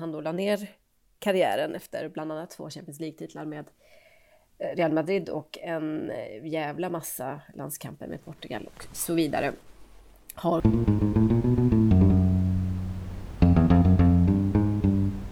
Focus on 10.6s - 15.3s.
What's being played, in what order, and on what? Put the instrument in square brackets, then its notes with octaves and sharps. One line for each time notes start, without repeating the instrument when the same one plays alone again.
[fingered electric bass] A2
A#2
G#2
G#2
A2
A#2
B2
B2
A2
F#2
G2
F#2
F2
E2
F2
F#2
F2
G2
G#2
G2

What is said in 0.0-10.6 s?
han då la ner karriären efter bland annat två Champions League-titlar med eh, Real Madrid och en eh, jävla massa landskamper med Portugal och så vidare, har